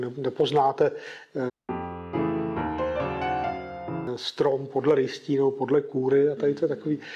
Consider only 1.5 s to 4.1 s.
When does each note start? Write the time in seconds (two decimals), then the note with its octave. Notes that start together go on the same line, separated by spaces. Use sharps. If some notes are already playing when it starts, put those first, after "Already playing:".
1.69 F2 G4
2.13 C#3 E3 A3 G#4
2.56 D#2 A#4
2.78 C5
2.95 D5
2.99 C#3 F#3 C#5
3.21 F#5
3.43 F#2 F5
3.88 C#3 E3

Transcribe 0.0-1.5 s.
nepoznáte eh,